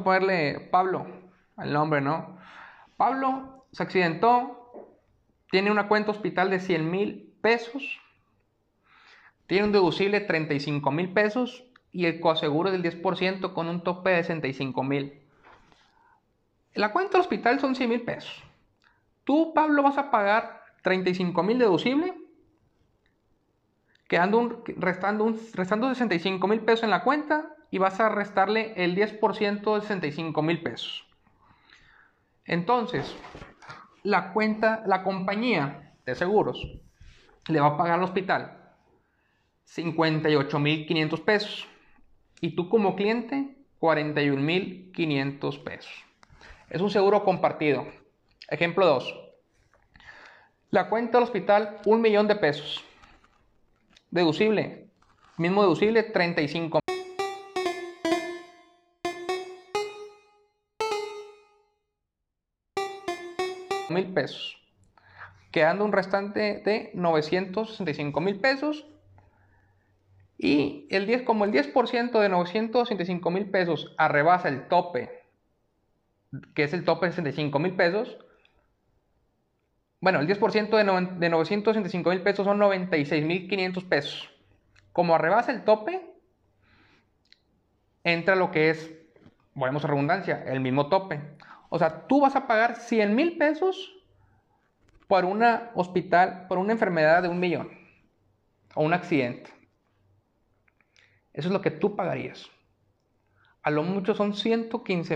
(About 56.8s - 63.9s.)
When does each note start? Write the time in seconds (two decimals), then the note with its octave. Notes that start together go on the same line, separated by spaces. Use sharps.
56.88 F#4
57.19 G4
57.56 F#4
57.66 F4
58.05 E4
58.12 F4
59.05 F4
59.29 F#4
59.75 G#4
60.80 A4
60.91 G#4
62.77 G4
63.08 F4
63.39 F#4
63.71 G4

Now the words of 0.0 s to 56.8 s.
ponerle Pablo al nombre, ¿no? Pablo se accidentó, tiene una cuenta hospital de 100 mil pesos, tiene un deducible de 35 mil pesos y el coaseguro del 10% con un tope de 65 mil. La cuenta del hospital son 100 mil pesos. Tú, Pablo, vas a pagar 35 mil deducible, quedando un, restando, un, restando 65 mil pesos en la cuenta y vas a restarle el 10% de 65 mil pesos. Entonces, la cuenta, la compañía de seguros le va a pagar al hospital 58.500 pesos y tú como cliente 41.500 pesos. Es un seguro compartido. Ejemplo 2. La cuenta del hospital, un millón de pesos. Deducible. Mismo deducible, 35